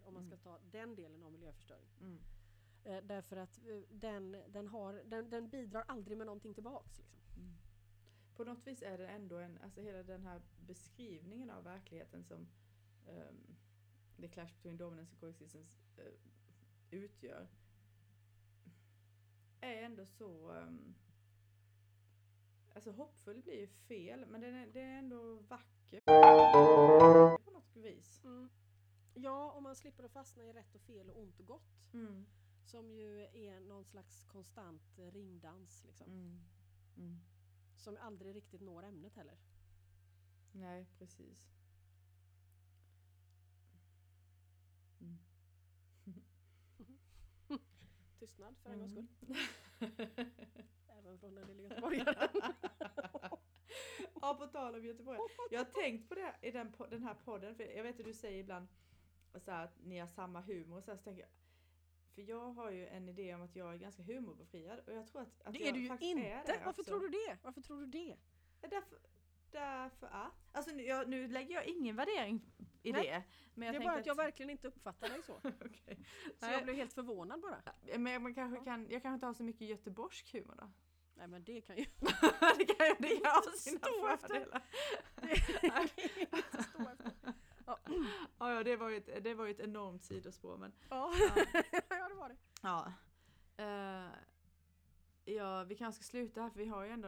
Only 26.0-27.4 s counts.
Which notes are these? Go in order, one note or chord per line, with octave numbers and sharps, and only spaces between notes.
D#3 G5
G#5
A5
D3 B5
D#3
D3
D#3
E3 B5
E3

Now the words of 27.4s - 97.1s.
på något vis. Ja, om man slipper att fastna i rätt och fel och ont och gott. Mm. Som ju är någon slags konstant ringdans. Liksom. Mm. Mm. Som aldrig riktigt når ämnet heller. Nej, precis. Mm. Tystnad för en gångs skull. Mm. Även från den lilla göteborgaren. ja, på tal om Göteborg. Jag har tänkt på det i den, den här podden, för jag vet att du säger ibland så här, att ni har samma humor och så, här, så tänker jag för jag har ju en idé om att jag är ganska humorbefriad och jag tror att, att Det är du ju inte! är det Varför också. tror du det? Varför tror du det? Därför, därför att... Alltså nu, jag, nu lägger jag ingen värdering i Nej, det. Men jag det är bara att jag verkligen inte uppfattar dig så. Okej. Så Nej. jag blev helt förvånad bara. Men man kanske kan, jag kanske inte har så mycket göteborgsk humor då? Nej men det kan ju det kan ju det ha sina Stå efter. fördelar. inte stå efter. Ja, ja det, var ju ett, det var ett enormt sidospår men Ja, ja. ja det var det. ja. Eh, ja, vi kanske ska sluta här för vi har ju ändå